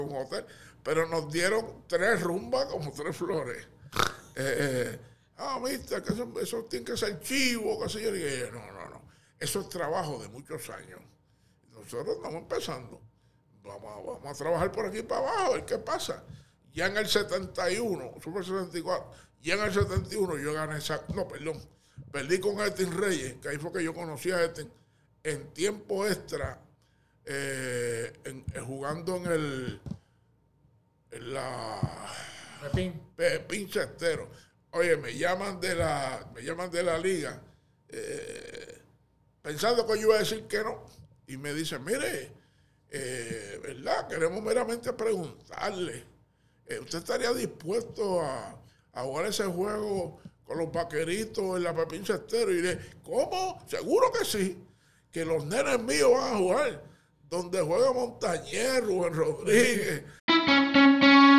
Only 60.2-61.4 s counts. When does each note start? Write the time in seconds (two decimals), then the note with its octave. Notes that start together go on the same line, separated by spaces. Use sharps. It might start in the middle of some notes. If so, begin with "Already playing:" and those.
60.30 E4
60.48 C#4
60.76 C#4
61.03 C#4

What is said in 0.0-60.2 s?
un hotel, pero nos dieron tres rumbas como tres flores. Eh, eh, ah, mister, que eso, eso tiene que ser chivo, qué sé yo. Y dije, no, no, no. Eso es trabajo de muchos años. Nosotros estamos empezando. Vamos, a- vamos a trabajar por aquí para abajo, a ver qué pasa. Ya en el 71, Super 74, ya en el 71 yo gané esa, no, perdón, perdí con Estin Reyes, que ahí fue que yo conocí a Estin, en tiempo extra, eh, en- eh, jugando en el, en la Pepín. Pepín Cestero. Oye, me llaman de la, me llaman de la liga, eh, pensando que yo iba a decir que no. Y me dicen, mire, eh, ¿verdad? Queremos meramente preguntarle, eh, ¿usted estaría dispuesto a, jugar ese juego con los vaqueritos en la Pepín Cestero? Y le, ¿cómo? Seguro que sí. Que los nenes míos van a jugar donde juega Montañer, Rubén Rodríguez,